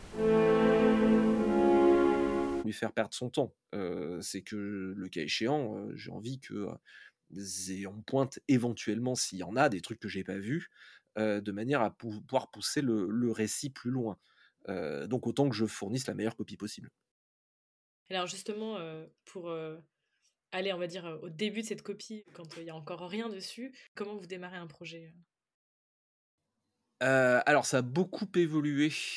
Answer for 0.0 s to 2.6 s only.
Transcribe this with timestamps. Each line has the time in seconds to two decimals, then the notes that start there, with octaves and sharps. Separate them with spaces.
0.14 E3 A3 C4
1.34 G#3 C#4 F4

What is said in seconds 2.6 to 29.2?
lui faire perdre son temps. Euh, c'est que le cas échéant, euh, j'ai envie que on pointe éventuellement s'il y en a des trucs que j'ai pas vus, de manière à pouvoir pousser le, récit plus loin. donc autant que je fournisse la meilleure copie possible. Alors justement, pour aller, on va dire, au début de cette copie, quand il n'y a encore rien dessus, comment vous démarrez un projet alors ça a beaucoup évolué